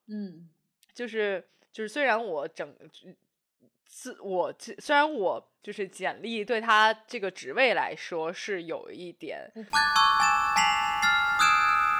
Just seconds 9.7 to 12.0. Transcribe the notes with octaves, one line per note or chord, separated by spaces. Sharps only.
A5 D6 F#6 G#6 A6
A5 C#6 E6 G#6
G#5 A6 E7
G#5 A5 B6 C7 F7 F#7
F6 A6 C7
D#6 E6 F#6 G#6 D7 E7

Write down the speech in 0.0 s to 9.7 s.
嗯就是就是，虽然我整自我虽然我就是简历对他这个职位来说是有一点